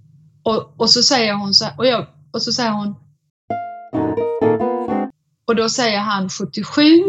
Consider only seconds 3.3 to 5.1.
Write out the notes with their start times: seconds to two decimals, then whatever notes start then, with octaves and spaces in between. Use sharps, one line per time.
3.50 F5
3.93 F#2 A#2 D3 D#4 F#4 D#5
4.17 A#4 D#5
4.41 A#2 D#3 A#3 D#4 G#4 A4
4.59 A#3 B3 F4
4.88 G#3 C4 D4 F#4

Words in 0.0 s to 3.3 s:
Och, och så säger hon så här, och, jag, och så säger hon